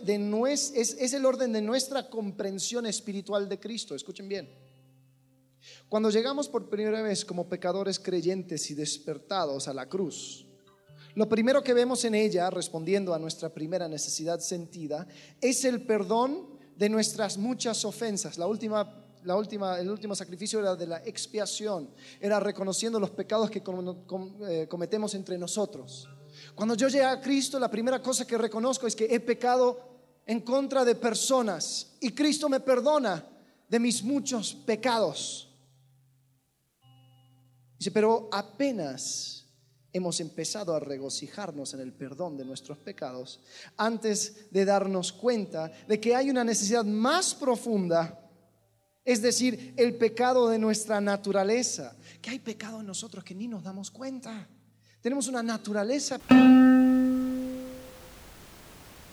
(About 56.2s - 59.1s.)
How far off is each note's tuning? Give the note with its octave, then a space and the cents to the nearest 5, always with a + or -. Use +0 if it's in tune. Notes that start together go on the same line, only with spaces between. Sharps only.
C4 -30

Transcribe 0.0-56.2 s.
de es, es el orden de nuestra comprensión espiritual de Cristo. Escuchen bien. Cuando llegamos por primera vez como pecadores creyentes y despertados a la cruz, lo primero que vemos en ella, respondiendo a nuestra primera necesidad sentida, es el perdón de nuestras muchas ofensas. La última, la última, el último sacrificio era de la expiación, era reconociendo los pecados que eh, cometemos entre nosotros. Cuando yo llegué a Cristo, la primera cosa que reconozco es que he pecado en contra de personas y Cristo me perdona de mis muchos pecados. Dice, pero apenas hemos empezado a regocijarnos en el perdón de nuestros pecados antes de darnos cuenta de que hay una necesidad más profunda, es decir, el pecado de nuestra naturaleza, que hay pecado en nosotros que ni nos damos cuenta. Tenemos una naturaleza